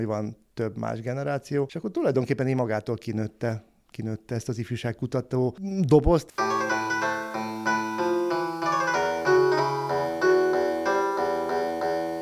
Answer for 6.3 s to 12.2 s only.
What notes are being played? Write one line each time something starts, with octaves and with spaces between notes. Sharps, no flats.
A2 G4
C#5
C5
A2 B4
B4
A3 C5
A2
A2 B4
F3
E3
E3 D5
C#5
C5
B4
E2 A#4
C#3 F#4
D#4
C#3 E4
E2
E2 F#4
E2
G3 C5
E2
E2
E2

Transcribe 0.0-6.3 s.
van több más generáció, és akkor tulajdonképpen én magától kinőtte kinőtte ezt az ifjúságkutató dobozt,